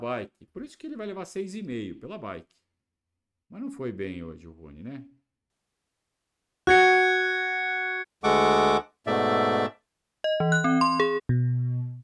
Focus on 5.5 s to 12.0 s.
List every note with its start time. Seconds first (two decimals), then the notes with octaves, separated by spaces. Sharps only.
6.67 F#4 F#6 G#6 C#7
8.24 D2 G#3 A4 F#5 C#6 D6
9.07 G#2 B2 A3 D5 E5
10.24 D#5
10.40 E3
10.52 F#6
10.64 C4
10.81 C6
11.00 G#4
11.29 B2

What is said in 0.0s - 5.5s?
bike. Por isso que ele vai levar 6,5 pela bike. Mas não foi bem hoje o Rony, né?